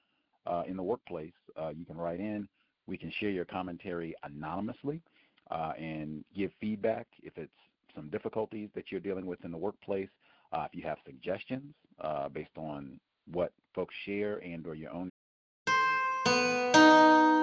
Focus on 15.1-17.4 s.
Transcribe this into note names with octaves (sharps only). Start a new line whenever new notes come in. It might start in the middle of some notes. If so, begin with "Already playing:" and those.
C5
B3
D#4